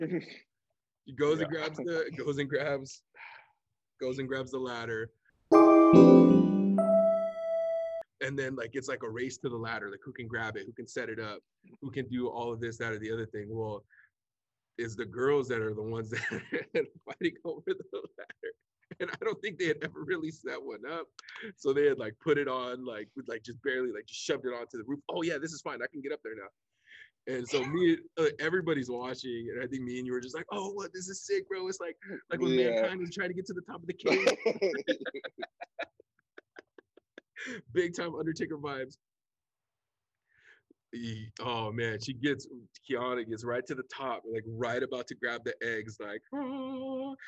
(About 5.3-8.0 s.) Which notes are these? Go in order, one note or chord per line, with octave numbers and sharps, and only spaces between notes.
E4 G#4 D#5 G5 C6 D6
F3 A3 C4 D4 G4 B4
G3
E5